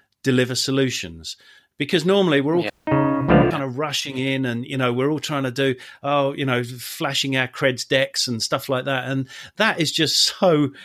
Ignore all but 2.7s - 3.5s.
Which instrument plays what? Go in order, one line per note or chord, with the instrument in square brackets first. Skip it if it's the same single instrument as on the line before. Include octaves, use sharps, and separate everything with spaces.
[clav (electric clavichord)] C#3 D#4
C#2 D3 F3 A3 B3 F5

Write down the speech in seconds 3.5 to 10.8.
kind of rushing in and you know we're all trying to do oh you know flashing our creds decks and stuff like that and that is just so